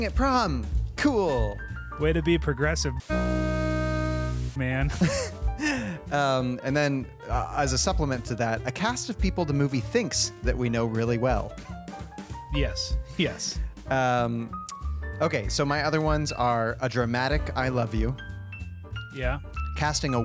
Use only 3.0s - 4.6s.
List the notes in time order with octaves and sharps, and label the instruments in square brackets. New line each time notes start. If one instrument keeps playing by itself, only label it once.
[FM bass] B1 [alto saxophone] D#4